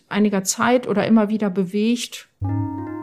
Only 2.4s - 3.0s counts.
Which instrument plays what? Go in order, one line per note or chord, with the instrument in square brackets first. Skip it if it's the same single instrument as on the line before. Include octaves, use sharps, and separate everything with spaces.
[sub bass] G2
[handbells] C#4
[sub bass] G#2 [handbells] D#4
[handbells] F4
D#4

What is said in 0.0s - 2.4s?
einiger Zeit oder immer wieder bewegt